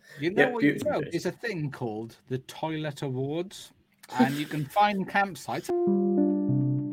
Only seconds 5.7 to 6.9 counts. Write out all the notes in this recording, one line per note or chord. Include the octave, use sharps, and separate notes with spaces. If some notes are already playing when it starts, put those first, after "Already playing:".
Already playing: F4
G3
D4
C3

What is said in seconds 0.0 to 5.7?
You know Yeah, what you know? There's a thing called the Toilet Awards, and you can find campsites.